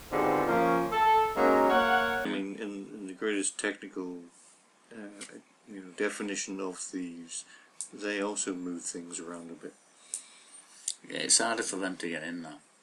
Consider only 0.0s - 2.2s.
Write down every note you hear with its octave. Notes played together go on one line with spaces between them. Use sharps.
G#2 B2 D3 C4 F4 G4
F3 A#3 C#4
A4
F#3 G#3 A#3 C#4 D#4 A#4
A#3 C#5 F#5